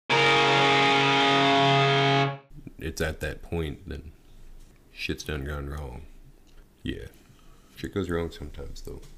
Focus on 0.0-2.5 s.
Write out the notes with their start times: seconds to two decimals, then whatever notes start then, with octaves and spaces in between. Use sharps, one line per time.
0.11 C#3 A#4